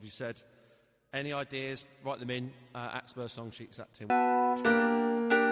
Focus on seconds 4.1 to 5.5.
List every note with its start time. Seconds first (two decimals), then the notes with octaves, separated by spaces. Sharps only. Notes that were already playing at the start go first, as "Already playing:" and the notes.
Already playing: B3 F#4 B4 E5 A5
4.65 A#3 D4 G4 A#4
5.30 D4 G4 A#4